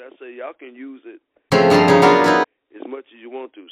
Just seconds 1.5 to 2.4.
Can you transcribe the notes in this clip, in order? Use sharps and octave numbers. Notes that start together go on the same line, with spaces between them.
C#3 F3 A3 C4
G2 F3 A5 A#5 C6
C#3 D#4
F#3 B3 D4 F4 A#4 B4
D#4 E4 B4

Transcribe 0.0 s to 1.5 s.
I said y'all can use it